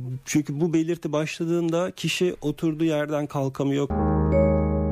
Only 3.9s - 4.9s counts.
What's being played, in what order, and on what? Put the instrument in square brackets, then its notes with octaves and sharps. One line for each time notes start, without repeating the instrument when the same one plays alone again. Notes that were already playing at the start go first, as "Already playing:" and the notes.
Already playing: [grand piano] D#2 G#3
D#3
D#2
[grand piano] G#3 [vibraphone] C#5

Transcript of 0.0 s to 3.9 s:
çünkü bu belirti başladığında kişi oturduğu yerden kalkamıyor,